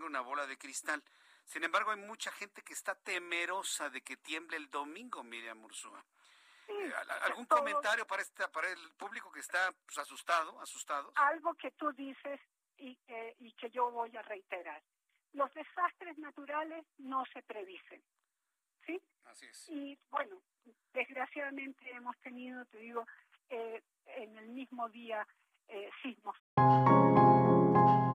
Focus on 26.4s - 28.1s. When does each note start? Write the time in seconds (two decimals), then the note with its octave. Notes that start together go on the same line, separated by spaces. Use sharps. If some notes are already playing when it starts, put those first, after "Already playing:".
26.57 C3 G#5 C6
26.86 F3 G#3 C#4 A#5 C#6
27.16 C3 G#5 C6
27.45 F3 G#3 C#4
27.75 C3 G#5 C6